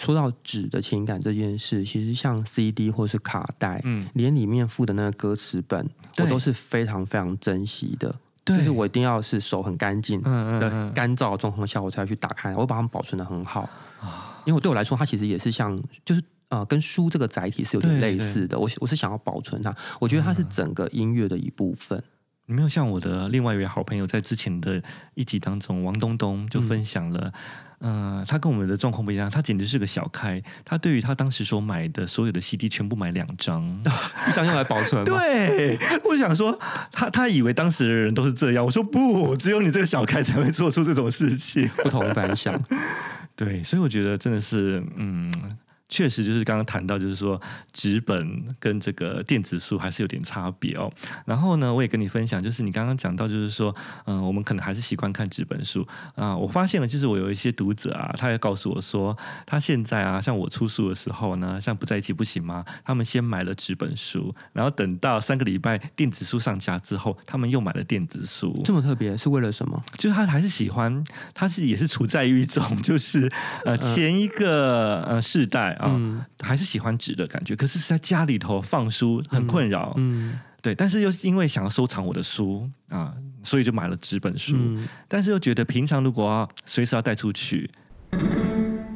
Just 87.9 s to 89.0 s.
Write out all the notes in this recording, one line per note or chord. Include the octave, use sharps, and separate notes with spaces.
F#3
D#3
A3
F#3
A3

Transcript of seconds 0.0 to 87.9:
说到纸的情感这件事，其实像 CD 或是卡带，嗯，连里面附的那个歌词本，我都是非常非常珍惜的。对就是我一定要是手很干净的干燥状况下，我才去打开，我会把它们保存的很好。因为我对我来说，它其实也是像就是。啊、呃，跟书这个载体是有点类似的。我我是想要保存它，我觉得它是整个音乐的一部分。你、嗯、没有像我的另外一位好朋友，在之前的一集当中，王东东就分享了，嗯、呃，他跟我们的状况不一样，他简直是个小开。他对于他当时所买的所有的 CD，全部买两张，一张用来保存。对，我想说，他他以为当时的人都是这样。我说不，只有你这个小开才会做出这种事情，不同凡响。对，所以我觉得真的是，嗯。确实就是刚刚谈到，就是说纸本跟这个电子书还是有点差别哦。然后呢，我也跟你分享，就是你刚刚讲到，就是说，嗯，我们可能还是习惯看纸本书啊。我发现了，就是我有一些读者啊，他也告诉我说，他现在啊，像我出书的时候呢，像不在一起不行吗？他们先买了纸本书，然后等到三个礼拜电子书上架之后，他们又买了电子书。这么特别是为了什么？就是他还是喜欢，他是也是处在于一种，就是呃前一个呃世代。嗯，还是喜欢纸的感觉，可是是在家里头放书很困扰。嗯，对，但是又因为想要收藏我的书啊，所以就买了纸本书。嗯、但是又觉得平常如果要随时要带出去。